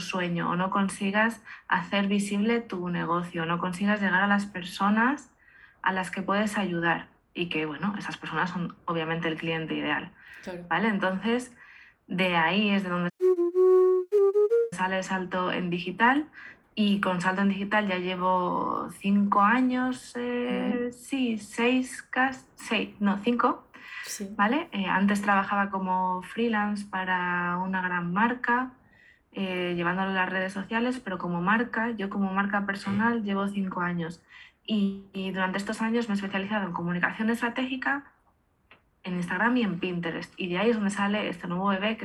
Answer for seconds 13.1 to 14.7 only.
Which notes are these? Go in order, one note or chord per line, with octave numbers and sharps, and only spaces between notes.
F#4
F4
F#4
G#4
G4
G#4
A#4